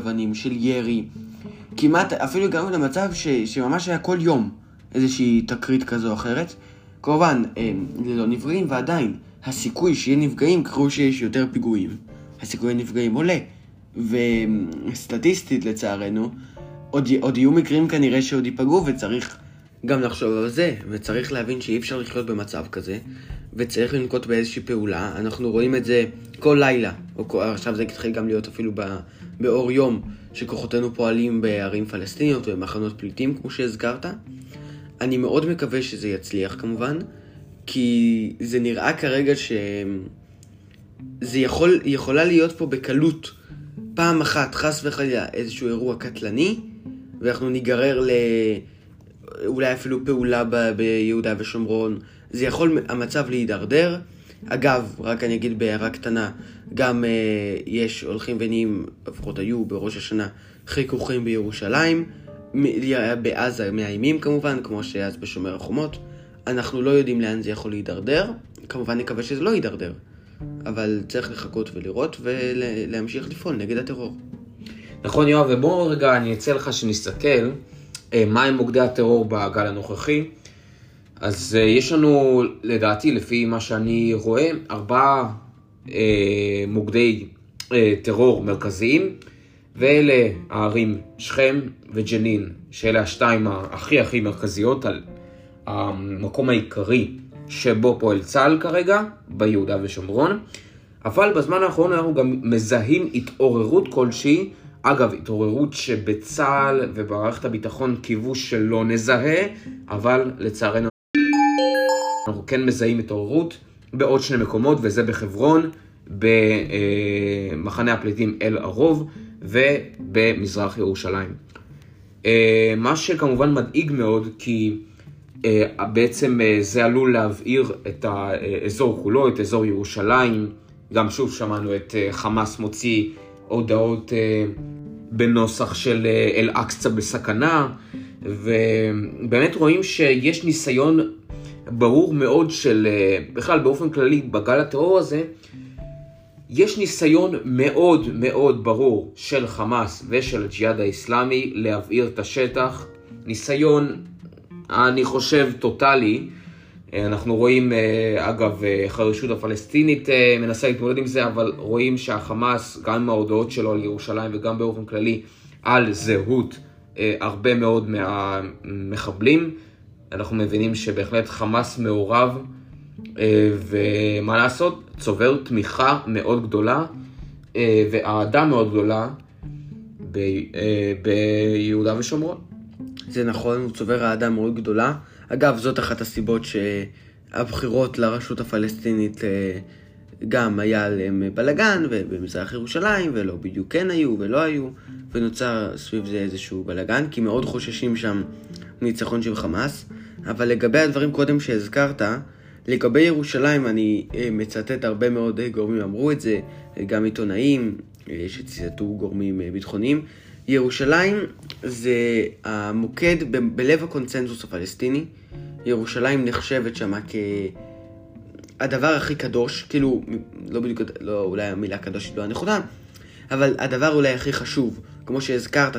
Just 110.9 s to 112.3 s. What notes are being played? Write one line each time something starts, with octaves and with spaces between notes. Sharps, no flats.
D4
G#5
C5
G#6
A5
A5